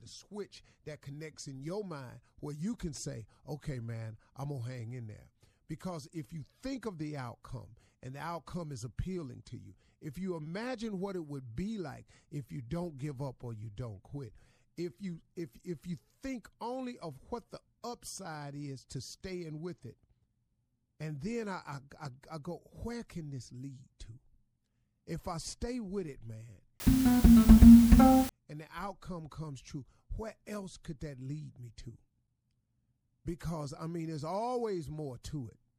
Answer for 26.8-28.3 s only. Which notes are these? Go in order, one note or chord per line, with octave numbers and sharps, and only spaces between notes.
C4
B3
A#3
A3
A3
A#3
B3
C4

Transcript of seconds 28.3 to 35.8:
and the outcome comes true, where else could that lead me to? because I mean, there's always more to it.